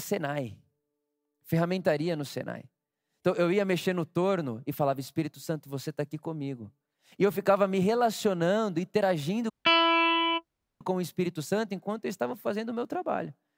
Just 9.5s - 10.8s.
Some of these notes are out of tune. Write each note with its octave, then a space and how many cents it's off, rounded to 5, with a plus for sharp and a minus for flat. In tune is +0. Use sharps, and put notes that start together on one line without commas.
E4 +15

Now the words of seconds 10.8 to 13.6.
com o Espírito Santo enquanto eu estava fazendo o meu trabalho,